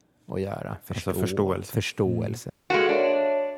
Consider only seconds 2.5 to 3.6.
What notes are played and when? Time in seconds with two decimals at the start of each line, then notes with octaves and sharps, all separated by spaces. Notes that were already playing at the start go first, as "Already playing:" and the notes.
2.70 G#3 A#3 F#4 A4 A#4
2.89 D4 C#5 D5 E5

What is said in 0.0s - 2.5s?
att göra. Förstå, alltså förståelse. förståelse.